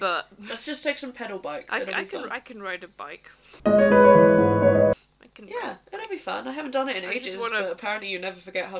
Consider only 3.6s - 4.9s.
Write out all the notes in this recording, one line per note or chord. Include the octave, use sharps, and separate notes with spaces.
G#3 D#5
C#5
G#3 B4
C#5
E3
G#2
G#2 C#5
D#5